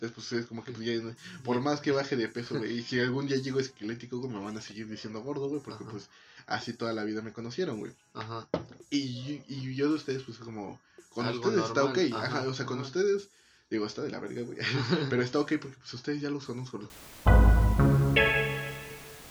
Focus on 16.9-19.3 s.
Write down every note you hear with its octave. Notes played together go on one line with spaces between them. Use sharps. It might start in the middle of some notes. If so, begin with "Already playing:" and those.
A1 F2 G#2 B4
C#2 C#3
A4 C#5 E5 G#5 G#6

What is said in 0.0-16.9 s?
Después ustedes como que, pues, ya, por más que baje de peso, güey, y si algún día llego esquelético, güey, me van a seguir diciendo gordo, güey, porque, pues, así toda la vida me conocieron, güey. Ajá. Y, y yo de ustedes, pues, como, con ustedes está ok. Ajá, o sea, con ustedes Digo, está de la verga, güey. Pero está ok porque pues, ustedes ya los conozco.